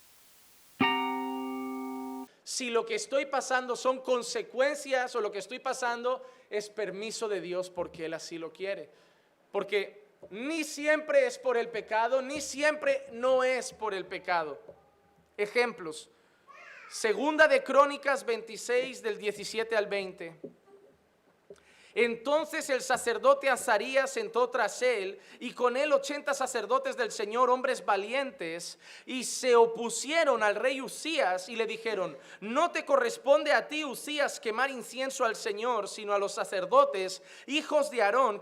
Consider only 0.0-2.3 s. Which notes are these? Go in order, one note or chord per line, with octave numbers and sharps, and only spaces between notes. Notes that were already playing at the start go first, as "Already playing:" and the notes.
C4 G4 F#5 A#5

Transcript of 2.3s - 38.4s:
si lo que estoy pasando son consecuencias o lo que estoy pasando es permiso de Dios porque Él así lo quiere. Porque ni siempre es por el pecado, ni siempre no es por el pecado. Ejemplos. Segunda de Crónicas 26 del 17 al 20. Entonces el sacerdote Azarías sentó tras él y con él ochenta sacerdotes del Señor, hombres valientes, y se opusieron al rey Usías y le dijeron, no te corresponde a ti, Usías, quemar incienso al Señor, sino a los sacerdotes, hijos de Aarón,